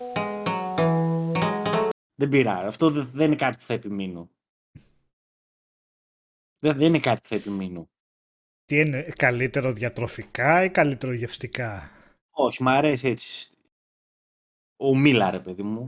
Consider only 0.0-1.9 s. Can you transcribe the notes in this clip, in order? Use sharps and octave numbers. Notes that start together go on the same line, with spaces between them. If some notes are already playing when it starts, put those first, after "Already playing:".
Already playing: B3
G#3
F#3
E3
F#3
G#3
G#3
F#3 A3